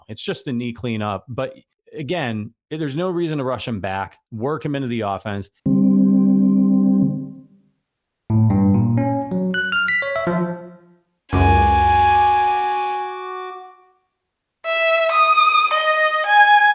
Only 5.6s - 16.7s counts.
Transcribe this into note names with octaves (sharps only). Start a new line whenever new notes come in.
D3 G3 C4
A2
G2
A#2
C#4
F#3
F#6
F6
B6
C#5
E5
F3
C#2 F#2 F#4 G#5 D6
E5
D#6
D#5
G#5